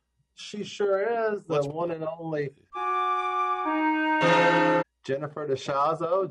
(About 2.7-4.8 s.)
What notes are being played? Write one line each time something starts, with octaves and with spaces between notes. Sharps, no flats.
F#4 G#5 D6
D#4
C#3 E3 F3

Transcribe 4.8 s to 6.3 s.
Jennifer DeShazo.